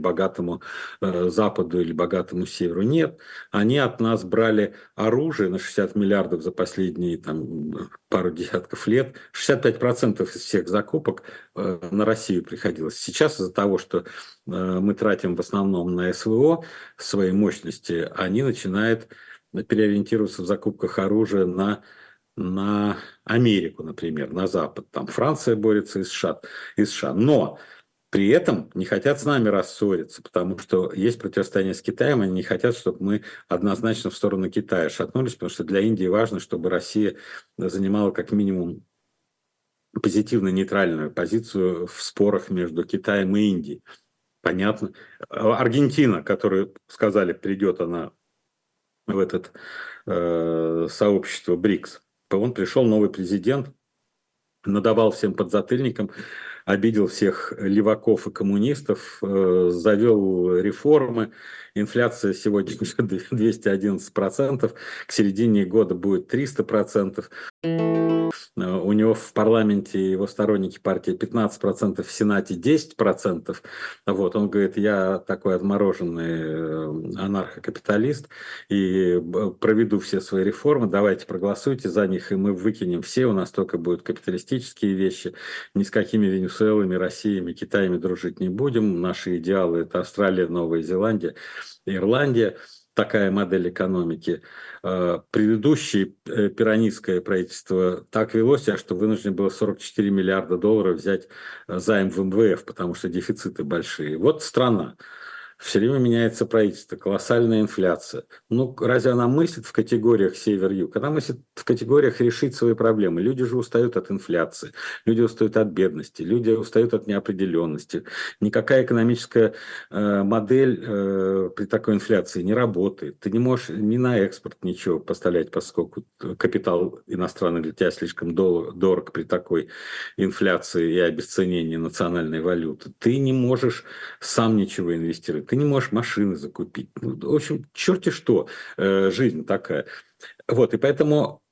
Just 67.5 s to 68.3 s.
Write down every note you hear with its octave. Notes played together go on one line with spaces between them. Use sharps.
E3
A3
G4
E4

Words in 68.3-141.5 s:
Э, у него в парламенте его сторонники партии 15%, в Сенате 10%. Вот, он говорит, я такой отмороженный э, анархокапиталист и проведу все свои реформы, давайте проголосуйте за них, и мы выкинем все, у нас только будут капиталистические вещи, ни с какими Венесуэлами, Россиями, Китаями дружить не будем, наши идеалы– это Австралия, Новая Зеландия, Ирландия– такая модель экономики. Э, предыдущее э, пиранистское правительство так вело себя, что вынуждено было 44 миллиарда долларов взять э, займ в МВФ, потому что дефициты большие. Вот страна все время меняется правительство, колоссальная инфляция. Ну, разве она мыслит в категориях север-юг? Она мыслит в категориях решить свои проблемы. Люди же устают от инфляции, люди устают от бедности, люди устают от неопределенности. Никакая экономическая э, модель э, при такой инфляции не работает. Ты не можешь ни на экспорт ничего поставлять, поскольку капитал иностранный для тебя слишком дорог при такой инфляции и обесценении национальной валюты. Ты не можешь сам ничего инвестировать ты не можешь машины закупить. Ну, в общем, черти что, э, жизнь такая. Вот, и поэтому